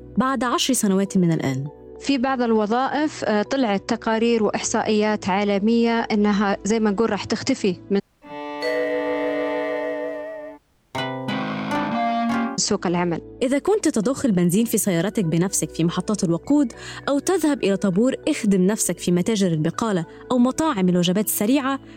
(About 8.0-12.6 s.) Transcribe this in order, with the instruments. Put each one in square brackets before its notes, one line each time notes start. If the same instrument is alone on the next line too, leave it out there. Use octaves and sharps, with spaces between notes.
[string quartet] D3 D4
[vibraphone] B4 [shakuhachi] D#5
[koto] C3 B4
[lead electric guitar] G#3 C4 [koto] B4
[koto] G3 D4
[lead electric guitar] A#3 F5
[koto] C#4 F4 G4